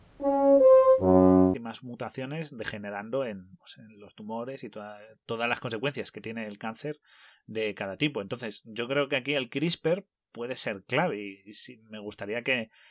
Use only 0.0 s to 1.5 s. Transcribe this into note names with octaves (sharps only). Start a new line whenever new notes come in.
C#4
C5
F#2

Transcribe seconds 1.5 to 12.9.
y más mutaciones degenerando en, pues, los tumores y todas las consecuencias que tiene el cáncer de cada tipo. Entonces, yo creo que aquí el CRISPR puede ser clave y, me gustaría que,